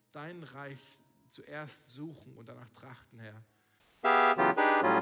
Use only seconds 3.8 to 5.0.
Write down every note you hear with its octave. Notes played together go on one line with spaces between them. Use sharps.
B3 G4 G#4 E5 F5
C#3 E3 F#3 B3 F4 G4
D4 D#4 G4 G#4 B4
A2 F#3 G3 C#4 F4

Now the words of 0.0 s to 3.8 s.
dein Reich zuerst suchen und danach trachten, Herr.